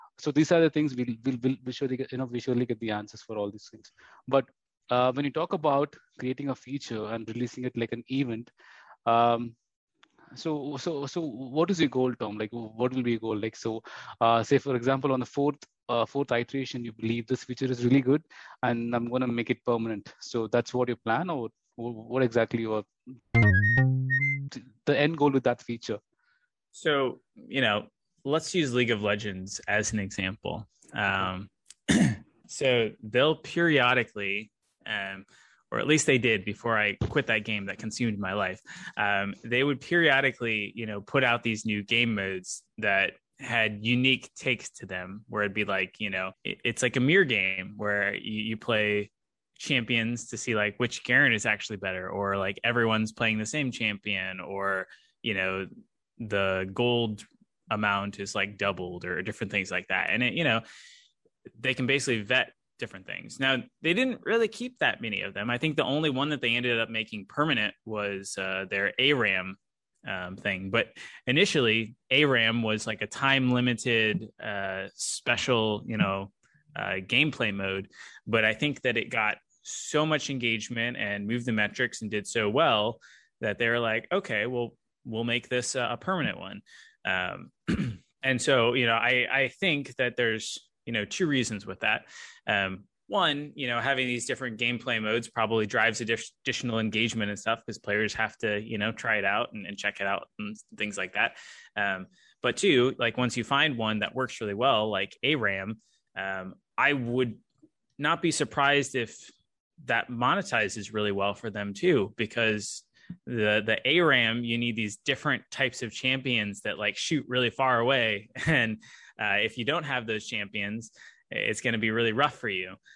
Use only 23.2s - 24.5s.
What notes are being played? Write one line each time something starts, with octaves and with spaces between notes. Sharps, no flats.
A#2 C7
G#2 A#6
F#2 G#6
G#2 A#6
A#2
C3
A#6
C#3 C7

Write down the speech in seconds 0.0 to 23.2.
So these are the things we'll, we'll, we'll visually get, you know visually get the answers for all these things. But uh, when you talk about creating a feature and releasing it like an event um, so so so what is your goal tom? Like what will be your goal? Like so uh, say for example on the fourth uh, fourth iteration you believe this feature is really good and i'm going to make it permanent. So that's what your plan or what exactly your